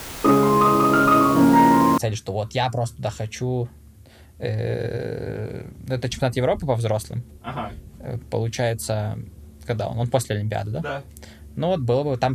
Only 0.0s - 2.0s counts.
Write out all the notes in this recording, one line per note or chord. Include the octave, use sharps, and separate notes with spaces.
C#3 G#3 C#4 D#6
C6
D#6
D#6
F6
D#6
C#6
C#3 F3 A#3
A#5
C6